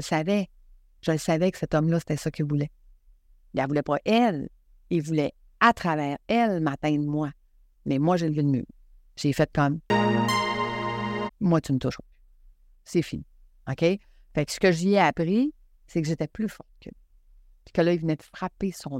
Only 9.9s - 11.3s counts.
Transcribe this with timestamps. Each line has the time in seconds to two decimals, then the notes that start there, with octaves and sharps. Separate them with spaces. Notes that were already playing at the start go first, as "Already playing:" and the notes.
Already playing: A#2 G#3 A#5
10.28 C6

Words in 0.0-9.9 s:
savais. Je le savais que cet homme-là, c'était ça qu'il voulait. Il ne voulait pas elle. Il voulait, à travers elle, m'atteindre moi. Mais moi, j'ai levé le mur. J'ai fait comme,